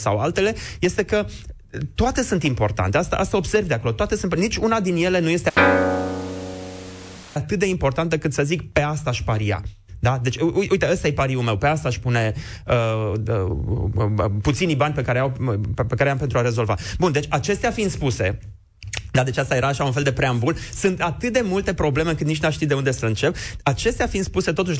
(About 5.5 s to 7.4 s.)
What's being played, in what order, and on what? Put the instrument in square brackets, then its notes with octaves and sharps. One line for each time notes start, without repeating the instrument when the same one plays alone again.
[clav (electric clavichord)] F#2 B3 C#4 D4 G5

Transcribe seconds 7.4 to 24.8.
atât de importantă cât să zic pe asta aș paria. Da? Deci, uite, ăsta e pariul meu. Pe asta aș pune uh, uh, uh, puținii bani pe care, au, pe care am pentru a rezolva. Bun, deci acestea fiind spuse, da, deci asta era așa un fel de preambul. Sunt atât de multe probleme cât nici n-aș ști de unde să încep. Acestea fiind spuse totuși